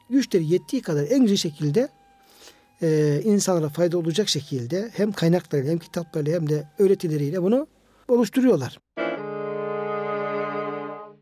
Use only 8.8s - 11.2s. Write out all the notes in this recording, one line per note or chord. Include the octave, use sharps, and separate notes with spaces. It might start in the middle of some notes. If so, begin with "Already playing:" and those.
E3 F3 A#3 C#4 D4 E4
D3 G#3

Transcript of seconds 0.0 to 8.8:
güçleri yettiği kadar en güzel şekilde e, insanlara fayda olacak şekilde hem kaynaklarıyla hem kitaplarıyla hem de öğretileriyle bunu oluşturuyorlar.